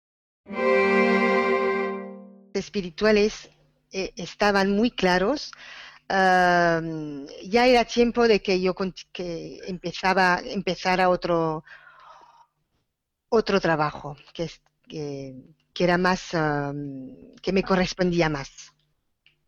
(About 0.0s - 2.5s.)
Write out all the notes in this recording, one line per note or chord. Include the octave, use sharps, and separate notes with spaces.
G3 A#3 G4 C5